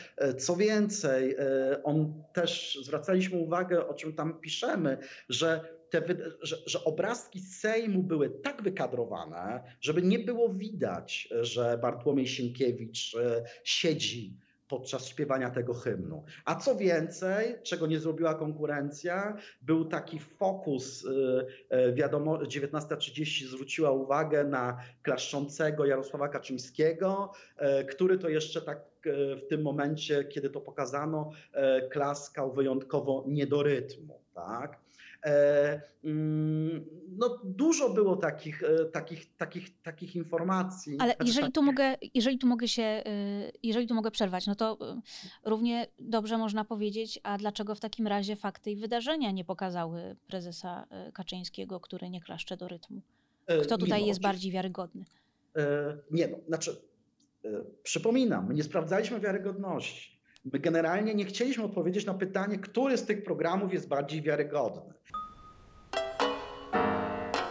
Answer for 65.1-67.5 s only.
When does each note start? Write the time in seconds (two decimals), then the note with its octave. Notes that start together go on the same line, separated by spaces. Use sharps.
65.14 D#6
65.93 G4 E5
66.20 C#3 B4 D#5 A5 C6 C#6
66.73 F2 G#2 F#4 A#4 F5 F#5
67.34 D3 F3 F#3